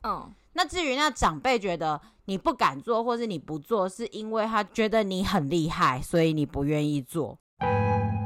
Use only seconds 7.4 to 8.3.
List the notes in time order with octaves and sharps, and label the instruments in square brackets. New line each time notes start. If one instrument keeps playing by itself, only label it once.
[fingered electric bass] F2 F3 A3 [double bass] G#2 [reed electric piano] B4 G5 [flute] G#5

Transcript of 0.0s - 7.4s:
嗯，那至于那长辈觉得你不敢做，或是你不做，是因为他觉得你很厉害，所以你不愿意做。